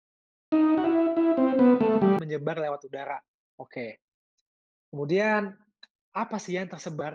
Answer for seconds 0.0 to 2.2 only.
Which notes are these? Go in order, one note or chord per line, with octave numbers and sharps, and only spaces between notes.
D#4
F#4
E4
E4
C4
B3
A3
G3